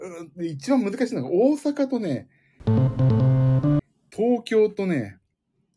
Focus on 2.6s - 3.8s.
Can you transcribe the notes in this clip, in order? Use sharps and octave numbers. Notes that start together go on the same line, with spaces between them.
A2
C3
C3
A2
C3
D3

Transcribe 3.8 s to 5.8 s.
東京とね、